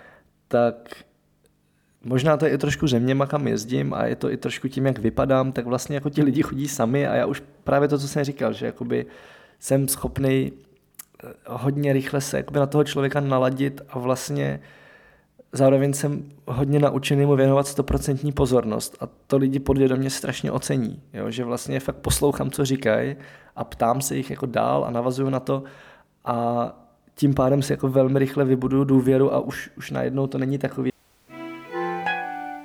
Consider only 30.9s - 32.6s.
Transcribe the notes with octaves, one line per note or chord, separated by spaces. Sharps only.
C#3 B3 E4
F3 F4 A4 B4 G5
D4 F#5 G#5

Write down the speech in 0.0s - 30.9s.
tak Možná to je i trošku zeměma, kam jezdím a je to i trošku tím, jak vypadám, tak vlastně jako ti lidi chodí sami a já už právě to, co jsem říkal, že jakoby jsem schopný eh, hodně rychle se jakoby na toho člověka naladit a vlastně zároveň jsem hodně naučený mu věnovat stoprocentní pozornost a to lidi podvědomě strašně ocení, jo? že vlastně fakt poslouchám, co říkají a ptám se jich jako dál a navazuju na to a tím pádem si jako velmi rychle vybuduju důvěru a už, už najednou to není takový,